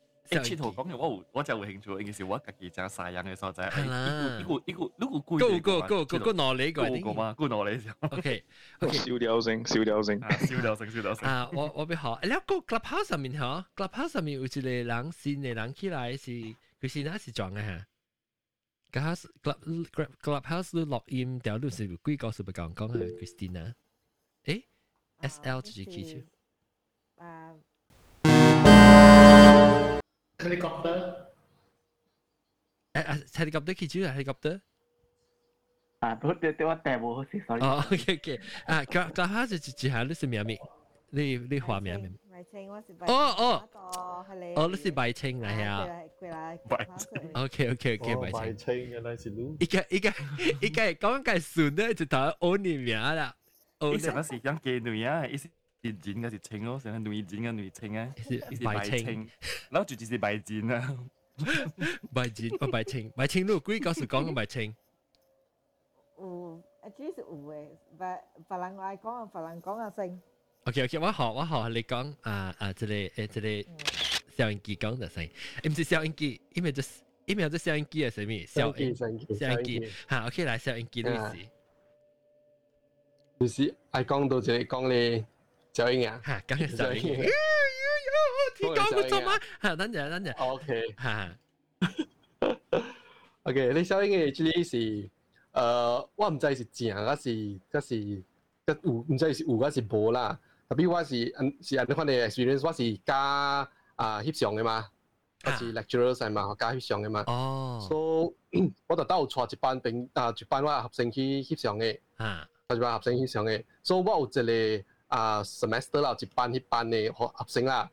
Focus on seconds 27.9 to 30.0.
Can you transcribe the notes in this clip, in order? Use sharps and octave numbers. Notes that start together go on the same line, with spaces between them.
B2 D#3
A#1 D3 G#3 G6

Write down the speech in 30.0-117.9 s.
helicopter。诶诶，helicopter 记住啊，helicopter。啊，都对对我带冇好似 sorry。哦， OK OK。啊，Clubhouse 就就系你是咩名？你你话咩名？白青，我是白。哦哦。哦，你是白青嚟啊？过来，白。OK OK OK，白青。白青原来是你。依家依家依家讲紧顺咧，就头我念名啦。你成日时间记女啊，一时年剪嘅是青咯，成日女剪嘅女青啊，是白青。然后就就是白剪啊。白钱，我白清，白清，你有几告诉讲个白清？有，actually 是有嘅，别别人爱讲啊，别人讲啊声。OK OK，我学我学你讲啊啊，这个诶这个 收音机讲就先，唔是收音机，因为就是因为这收音机系什么？收音机收音机收音机，吓 OK 来收音机的意思。就是爱讲到这讲咧小英啊，嚇咁嘅收音機。你講個做乜？嚇，等陣等陣。OK 嚇。OK，你小英嘅這裡是 誒，我唔知是正，還是還是個有，唔知是有還是無啦。特別我是嗯是安尼款嘅 experience，我是加 啊翕相嘅嘛，我是 lecturer 係嘛，加翕相嘅嘛。哦。所以 我就兜帶一班兵啊，一班我學生去翕相嘅。啊。一班學生翕相嘅，所以我有一個啊 semester 啦，一班一班嘅學學生啦。